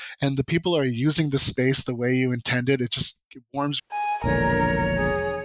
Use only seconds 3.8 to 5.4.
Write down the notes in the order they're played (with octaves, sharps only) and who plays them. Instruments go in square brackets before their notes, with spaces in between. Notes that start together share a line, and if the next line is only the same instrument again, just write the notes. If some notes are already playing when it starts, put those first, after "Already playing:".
[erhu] G#5
[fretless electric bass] E1 A#1 D3 [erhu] A#4 [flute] C#5
[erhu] G#4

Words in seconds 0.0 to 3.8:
and the people are using the space the way you intended it just it warms